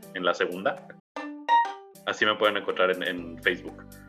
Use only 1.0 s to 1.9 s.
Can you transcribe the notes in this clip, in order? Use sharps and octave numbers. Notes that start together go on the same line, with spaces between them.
D4
A#5
G4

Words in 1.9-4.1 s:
Así me pueden encontrar en, en Facebook.